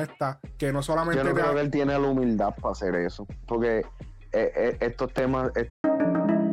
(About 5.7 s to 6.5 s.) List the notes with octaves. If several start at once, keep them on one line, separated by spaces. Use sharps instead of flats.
C#4 D#4
D4
F3
D#4
G#3 E4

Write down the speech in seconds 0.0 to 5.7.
esta, que no solamente. Yo creo que él tiene la humildad para hacer eso. Porque eh, eh, estos temas